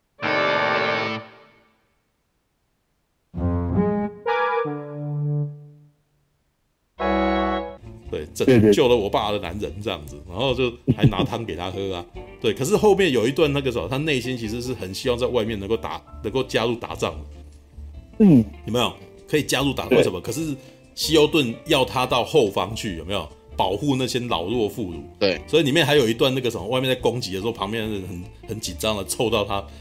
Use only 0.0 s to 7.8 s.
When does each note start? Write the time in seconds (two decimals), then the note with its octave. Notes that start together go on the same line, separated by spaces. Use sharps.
0.23 D#2 A2 C3 D#3 A4 D5
3.36 F2
3.75 G#3
4.26 A#4 B4 G#5 D6
4.65 D3
7.00 C2 F#4 B4 C#5 E5 G#5